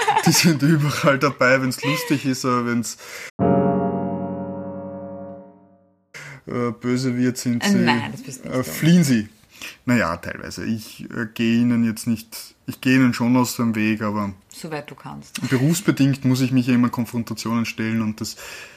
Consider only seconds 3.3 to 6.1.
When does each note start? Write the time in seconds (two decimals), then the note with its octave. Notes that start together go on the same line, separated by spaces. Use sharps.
3.39 G2 C#3 F#3 A#3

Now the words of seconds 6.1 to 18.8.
äh, böse wird, sind sie, nein, das bist nicht äh, fliehen sie. Naja, teilweise. Ich äh, gehe ihnen jetzt nicht, ich gehe ihnen schon aus dem Weg, aber Soweit du kannst. berufsbedingt muss ich mich ja immer Konfrontationen stellen und das